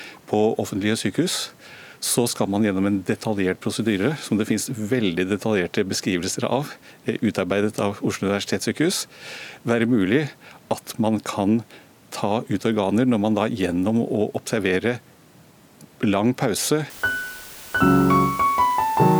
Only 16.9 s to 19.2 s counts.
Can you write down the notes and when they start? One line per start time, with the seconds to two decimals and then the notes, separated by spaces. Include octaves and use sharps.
17.03 F#6
17.74 F#6
17.80 C#2 C#3 F#3 E6
18.10 C#6
18.39 C#6
18.58 B5
18.78 A5
18.97 D#3 F#3 A5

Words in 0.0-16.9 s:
på offentlige sykehus, så skal man gjennom en detaljert prosedyre, som det finnes veldig detaljerte beskrivelser av, eh, utarbeidet av Oslo universitetssykehus, være mulig at man kan ta ut organer når man da gjennom å observere lang pause